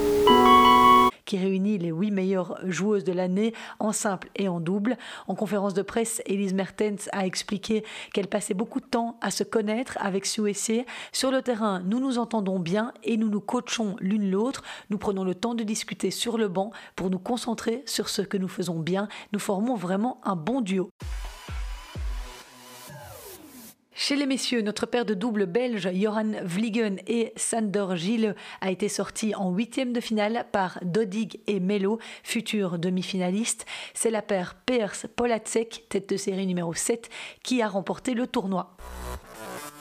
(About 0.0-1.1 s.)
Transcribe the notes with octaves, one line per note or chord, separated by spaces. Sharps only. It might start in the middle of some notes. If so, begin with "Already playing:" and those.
Already playing: A3 D4 G#4
B3 F#4 A4 B5
C#6
C#6
B5
C#6